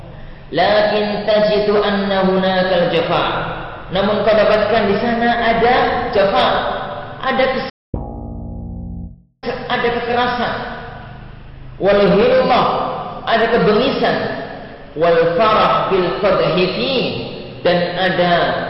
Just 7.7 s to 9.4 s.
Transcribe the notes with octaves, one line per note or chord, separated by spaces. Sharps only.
F1 A#1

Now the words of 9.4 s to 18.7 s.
ada kekerasan, wal hilmah, ada kebengisan, wal farah bil qadhi dan ada